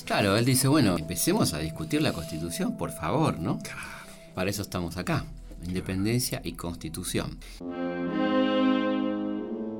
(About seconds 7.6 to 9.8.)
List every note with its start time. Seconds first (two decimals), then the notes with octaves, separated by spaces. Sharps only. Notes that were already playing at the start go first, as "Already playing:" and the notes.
Already playing: F2
7.71 C4
8.06 G#2 C4
9.39 A#2
9.49 A2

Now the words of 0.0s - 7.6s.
Claro, él dice, bueno, empecemos a discutir la Constitución, por favor, ¿no? Claro. Para eso estamos acá, independencia y Constitución.